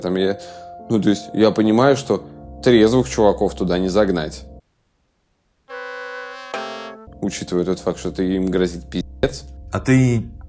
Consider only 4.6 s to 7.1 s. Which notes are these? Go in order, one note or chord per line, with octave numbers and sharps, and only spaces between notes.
C4 B4 C#5
C3 A3 A#3